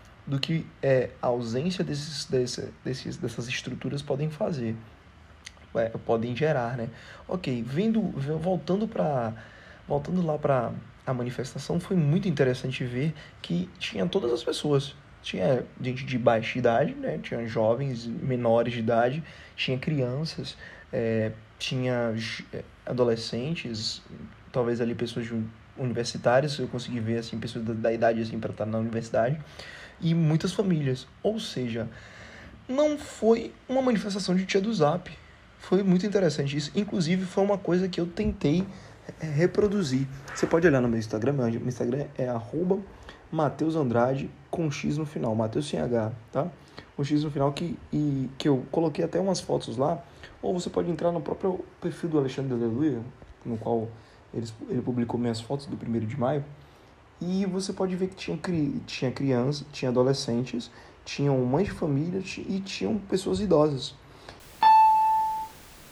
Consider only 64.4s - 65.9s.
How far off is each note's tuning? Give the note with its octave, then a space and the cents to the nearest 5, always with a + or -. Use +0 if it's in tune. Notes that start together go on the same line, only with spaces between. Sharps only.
A5 -5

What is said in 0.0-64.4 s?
do que é, a ausência desses, desse, desses, dessas estruturas podem fazer, é, podem gerar, né? Ok, vindo, voltando para voltando lá para a manifestação foi muito interessante ver que tinha todas as pessoas. Tinha gente de baixa idade, né? tinha jovens menores de idade, tinha crianças, é, tinha é, adolescentes, talvez ali pessoas universitárias, eu consegui ver assim pessoas da, da idade assim para estar na universidade e muitas famílias. Ou seja, não foi uma manifestação de tia do Zap. Foi muito interessante isso. Inclusive foi uma coisa que eu tentei reproduzir. Você pode olhar no meu Instagram, meu Instagram é arroba Mateus Andrade com X no final, Mateus sem H, tá? O X no final que, e, que eu coloquei até umas fotos lá, ou você pode entrar no próprio perfil do Alexandre Aleluia, no qual ele, ele publicou minhas fotos do 1 de maio, e você pode ver que tinha, tinha crianças, tinha adolescentes, tinham mães de família e tinham pessoas idosas.